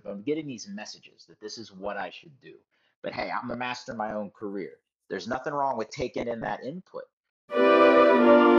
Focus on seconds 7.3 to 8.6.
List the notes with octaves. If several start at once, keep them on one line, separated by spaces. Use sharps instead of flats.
C4 E4 G4 B4 D5
B3 D4 F4 A#4 D5